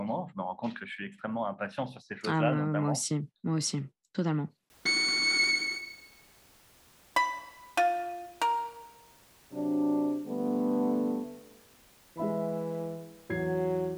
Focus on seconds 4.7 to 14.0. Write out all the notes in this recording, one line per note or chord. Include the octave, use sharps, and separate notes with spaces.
C#7
B5
F4
A#4
C3 F#3 D4
D3 G3 A3 B3
E3 G#3 E5 B5
E2 F#3 G#6 C7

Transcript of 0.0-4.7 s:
moment. Je me rends compte que je suis extrêmement impatient sur ces choses-là. Ah, moi aussi, moi aussi, totalement.